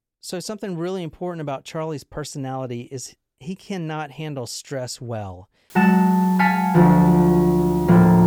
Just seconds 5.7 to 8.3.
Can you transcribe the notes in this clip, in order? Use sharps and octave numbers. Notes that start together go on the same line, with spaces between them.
F#3 G#3 F#5 A5 E7
F5 G#5 A5 G#6 B6 C#7
D2 F3
A2 F3 A#3